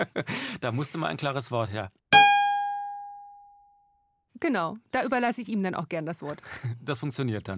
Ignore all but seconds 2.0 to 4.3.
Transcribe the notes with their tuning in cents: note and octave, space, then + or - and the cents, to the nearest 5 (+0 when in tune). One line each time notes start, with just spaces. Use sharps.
G#5 -35